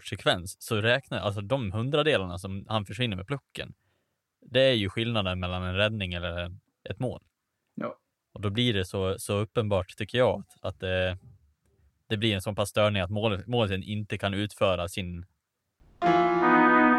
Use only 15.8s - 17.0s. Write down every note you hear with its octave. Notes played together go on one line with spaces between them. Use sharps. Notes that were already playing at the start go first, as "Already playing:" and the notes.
E3 F3 F4
B3 D#4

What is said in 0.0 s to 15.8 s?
sekvens, så räknar, alltså de hundradelarna som han försvinner med plocken, det är ju skillnaden mellan en räddning eller ett mål. Ja. Och då blir det så, så uppenbart, tycker jag, att, att det, det blir en sån pass störning att mål, målisen inte kan utföra sin